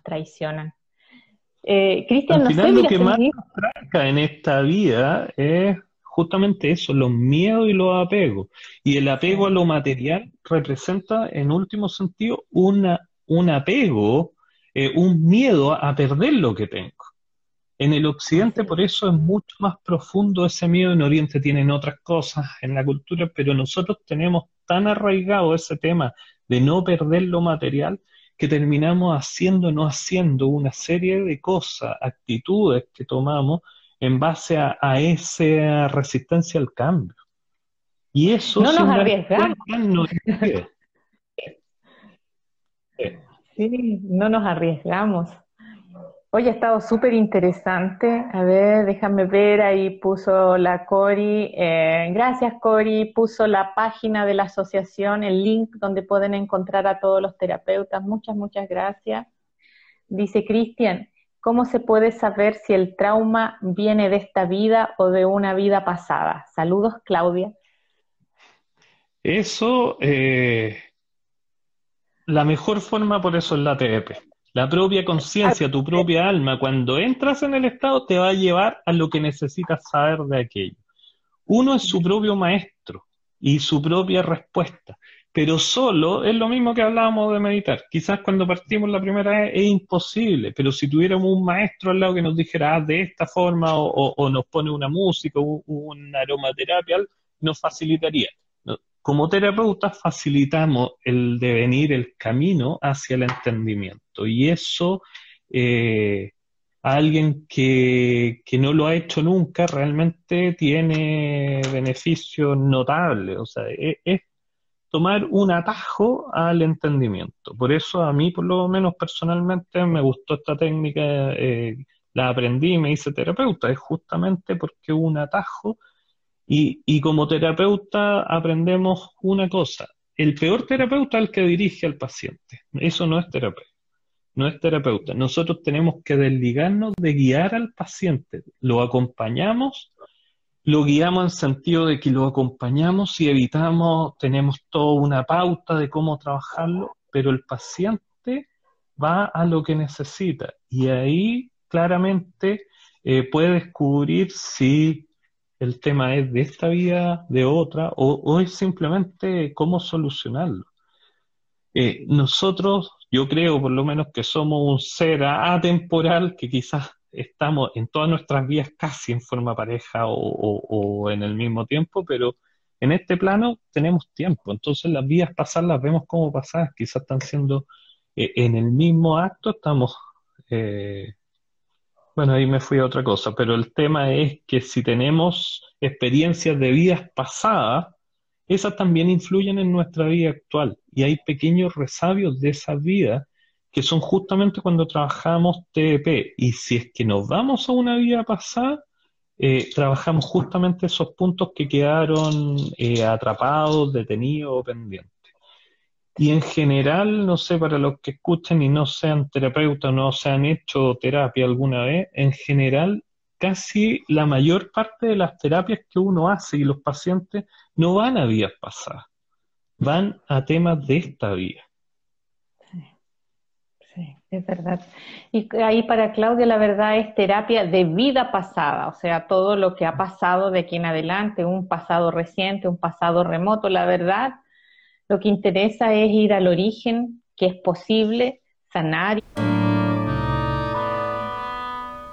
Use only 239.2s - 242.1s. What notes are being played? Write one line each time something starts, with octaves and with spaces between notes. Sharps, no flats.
A2 F#3 A#3 D4 D5
C2 C3 D#4
B3 B5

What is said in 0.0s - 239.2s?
traicionan. Eh, Cristian, Al final, lo que más nos tranca en esta vida es justamente eso, los miedos y los apegos. Y el apego a lo material representa, en último sentido, una, un apego, eh, un miedo a perder lo que tengo. En el occidente, por eso es mucho más profundo ese miedo. En Oriente tienen otras cosas en la cultura, pero nosotros tenemos tan arraigado ese tema de no perder lo material que terminamos haciendo, no haciendo una serie de cosas, actitudes que tomamos en base a, esa resistencia al cambio. Y eso no nos arriesgamos. sí, no nos arriesgamos. Hoy ha estado súper interesante. A ver, déjame ver, ahí puso la Cori. Eh, gracias, Cori. Puso la página de la asociación, el link donde pueden encontrar a todos los terapeutas. Muchas, muchas gracias. Dice Cristian, ¿cómo se puede saber si el trauma viene de esta vida o de una vida pasada? Saludos, Claudia. Eso, eh, la mejor forma por eso es la TEP. La propia conciencia, tu propia alma, cuando entras en el estado, te va a llevar a lo que necesitas saber de aquello. Uno es su propio maestro y su propia respuesta, pero solo es lo mismo que hablábamos de meditar. Quizás cuando partimos la primera vez es imposible, pero si tuviéramos un maestro al lado que nos dijera de esta forma o, nos pone una música o una aromaterapia, nos facilitaría. Como terapeutas facilitamos el devenir, el camino hacia el entendimiento. Y eso, eh, alguien que, que, no lo ha hecho nunca realmente tiene beneficios notables. O sea, e, es, tomar un atajo al entendimiento. Por eso a mí, por lo menos personalmente, me gustó esta técnica, eh, la aprendí y me hice terapeuta. Es justamente porque un atajo y, como terapeuta aprendemos una cosa, el peor terapeuta es el que dirige al paciente. Eso no es terapeuta. No es terapeuta. Nosotros tenemos que desligarnos de guiar al paciente. Lo acompañamos, lo guiamos en sentido de que lo acompañamos y evitamos, tenemos toda una pauta de cómo trabajarlo, pero el paciente va a lo que necesita. Y ahí claramente eh, puede descubrir si el tema es de esta vía, de otra, o, es simplemente cómo solucionarlo. Eh, nosotros, yo creo por lo menos que somos un ser atemporal que quizás estamos en todas nuestras vías casi en forma pareja o, en el mismo tiempo, pero en este plano tenemos tiempo, entonces las vías pasadas las vemos como pasadas, quizás están siendo eh, en el mismo acto, estamos eh, bueno, ahí me fui a otra cosa, pero el tema es que si tenemos experiencias de vidas pasadas, esas también influyen en nuestra vida actual y hay pequeños resabios de esas vidas que son justamente cuando trabajamos TEP. Y si es que nos vamos a una vida pasada, eh, trabajamos justamente esos puntos que quedaron eh, atrapados, detenidos o pendientes. Y en general, no sé, para los que escuchen y no sean terapeutas, no se han hecho terapia alguna vez, en general, casi la mayor parte de las terapias que uno hace y los pacientes no van a vías pasadas, van a temas de esta vía. Sí, sí, es verdad. Y ahí para Claudia la verdad es terapia de vida pasada, o sea, todo lo que ha pasado de aquí en adelante, un pasado reciente, un pasado remoto, la verdad lo que interesa es ir al origen, que es posible sanar